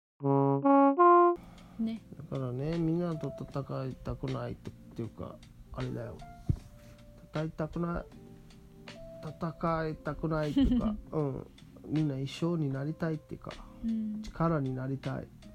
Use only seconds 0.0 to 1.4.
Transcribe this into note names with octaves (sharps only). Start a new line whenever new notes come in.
C#3
C#4
F4